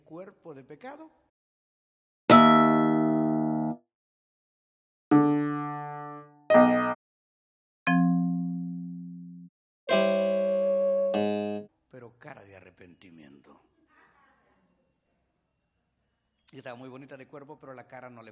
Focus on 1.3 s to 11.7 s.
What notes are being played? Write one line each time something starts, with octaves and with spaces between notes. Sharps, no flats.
D#2 E5
D3
B1 D#5
F3 C4 G#6
G3 E4 C5 C#5
G#2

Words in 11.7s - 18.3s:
pero cara de arrepentimiento. Y estaba muy bonita de cuerpo, pero la cara no le